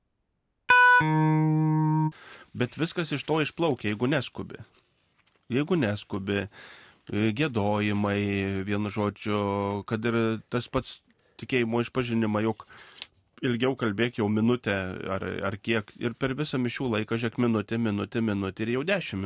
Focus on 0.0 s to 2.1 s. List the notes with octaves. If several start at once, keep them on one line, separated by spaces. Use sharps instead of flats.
B4
D#3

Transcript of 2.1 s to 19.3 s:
Bet viskas iš to išplaukia, jeigu neskubi. Jeigu neskubi, gėdojimai, vienu žodžiu, kad ir tas pats tikėjimo išpažinimą, jog ilgiau kalbėk jau minutę ar, ar kiek ir per visą mišių laiką žiūrėk minutę, minutę, minutę ir jau dešimt